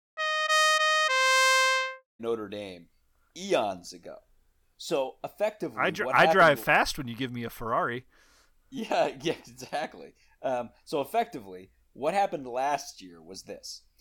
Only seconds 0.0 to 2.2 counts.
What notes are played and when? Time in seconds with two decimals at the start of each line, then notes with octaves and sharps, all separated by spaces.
0.18 D#5
0.49 D#5
0.79 D#5
1.09 C5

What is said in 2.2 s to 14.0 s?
Notre Dame eons ago. So effectively, I, dr- I drive fast when you give me a Ferrari. Yeah, yeah, exactly. Um, so effectively, what happened last year was this